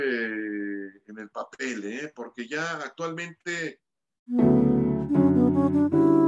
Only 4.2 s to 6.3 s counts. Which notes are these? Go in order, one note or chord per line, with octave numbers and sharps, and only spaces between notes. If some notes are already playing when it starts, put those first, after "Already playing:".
B3
D2 C#3 F#3 A3 E4
D4
F#2 D3 F#3 C#4
B3
C#4
D4
D3 G3 C#4 E4 F#4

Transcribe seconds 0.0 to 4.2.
en el papel, ¿eh? porque ya actualmente